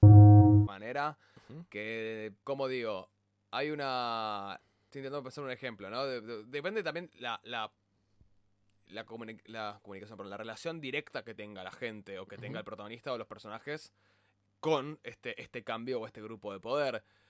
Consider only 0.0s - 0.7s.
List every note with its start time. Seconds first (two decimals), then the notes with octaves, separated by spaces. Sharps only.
0.03 G#2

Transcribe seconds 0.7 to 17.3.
manera. Que, como digo, hay una. Estoy intentando pensar un ejemplo, ¿no? De- de- depende también la. la la, comuni- la comunicación, perdón, la relación directa que tenga la gente o que tenga el protagonista o los personajes con este, este cambio o este grupo de poder.